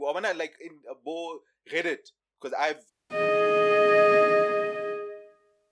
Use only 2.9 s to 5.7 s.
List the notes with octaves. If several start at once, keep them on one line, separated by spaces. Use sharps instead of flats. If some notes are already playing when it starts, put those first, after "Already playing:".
G#4 D#5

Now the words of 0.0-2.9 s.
Wabana like in uh, bo- Reddit because I've